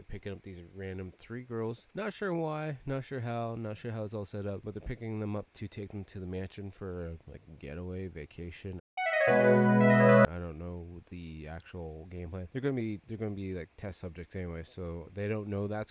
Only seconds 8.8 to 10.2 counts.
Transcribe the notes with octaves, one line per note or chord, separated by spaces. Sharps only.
F#5
E5
D#5
C#5
B2 G#3 B3 B4
E5
D#5
C#5
B4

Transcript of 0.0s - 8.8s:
picking up these random three girls. Not sure why, not sure how, not sure how it's all set up, but they're picking them up to take them to the mansion for a, like getaway vacation.